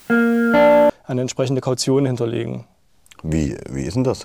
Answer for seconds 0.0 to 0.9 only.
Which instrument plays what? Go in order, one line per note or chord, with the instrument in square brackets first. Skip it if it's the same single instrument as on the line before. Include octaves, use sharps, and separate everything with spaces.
[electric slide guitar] A#3
D4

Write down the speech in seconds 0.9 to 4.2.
eine entsprechende Kaution hinterlegen. Wie, wie ist denn das?